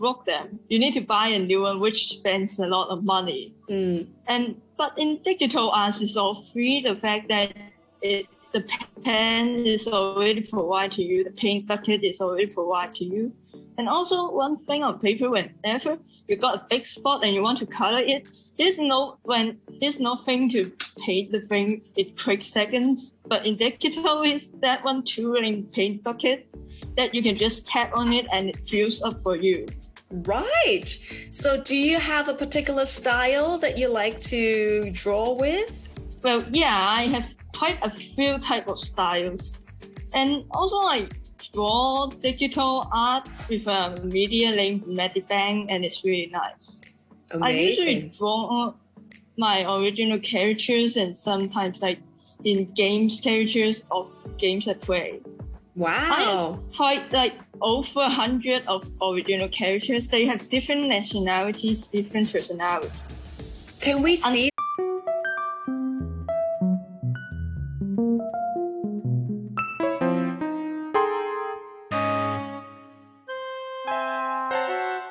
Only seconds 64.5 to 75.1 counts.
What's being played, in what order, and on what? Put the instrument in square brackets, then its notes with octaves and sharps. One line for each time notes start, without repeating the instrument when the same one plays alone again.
[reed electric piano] D6
F#4
E5
G6
D6
C4
E2
E5
F#3
B2
F#6
E2
C#2
G3
A#3
E5
F5
F4
G#3
B2
G#3
[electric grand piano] E6 E7
E4 C#5
F3 C4
D#4
G#4 A4 G5 A#5 C6
[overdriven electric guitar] G#2 [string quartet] C#4 [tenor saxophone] D#5
[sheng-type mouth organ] C5 G6
[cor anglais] C4 [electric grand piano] E5 G#5
[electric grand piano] C5 C#5 A5 [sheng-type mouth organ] F#5 A#5 C6
[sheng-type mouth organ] F#4 E5 F#5